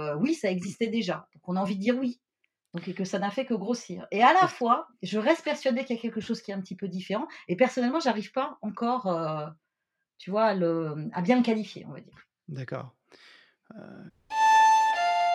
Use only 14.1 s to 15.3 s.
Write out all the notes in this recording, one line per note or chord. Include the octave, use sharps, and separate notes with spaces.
A5
F5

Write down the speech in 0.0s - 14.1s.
oui, ça existait déjà. Donc on a envie de dire oui. Donc, et que ça n'a fait que grossir. Et à la fois, je reste persuadée qu'il y a quelque chose qui est un petit peu différent. Et personnellement, j'arrive pas encore, tu vois, à, le, à, bien le qualifier, on va dire. D'accord. Euh,